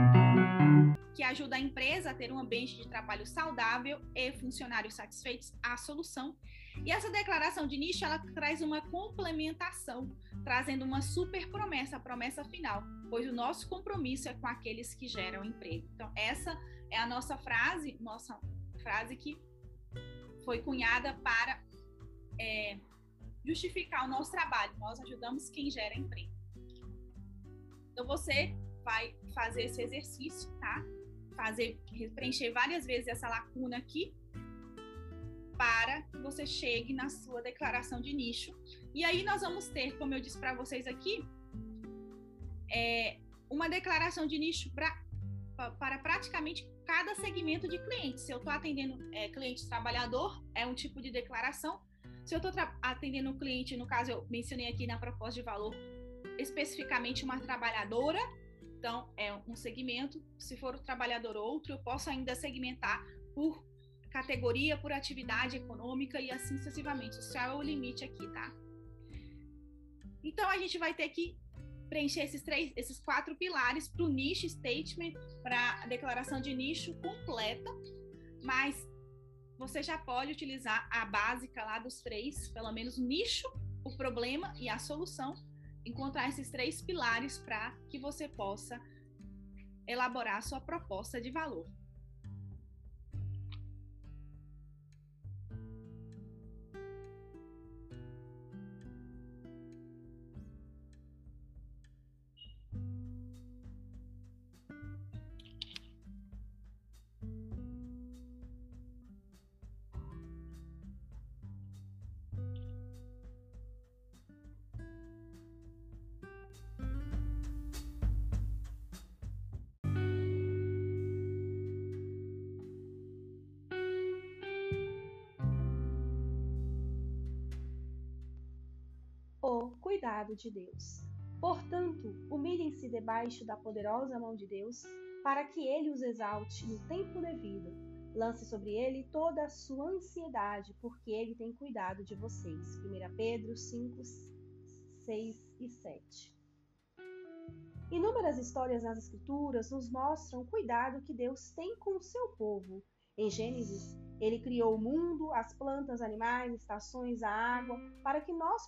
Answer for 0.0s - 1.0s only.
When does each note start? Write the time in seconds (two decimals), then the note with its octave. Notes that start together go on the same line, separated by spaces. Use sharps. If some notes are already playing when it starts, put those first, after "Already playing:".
Already playing: B2
0.14 F#3
0.37 F#3
0.59 D3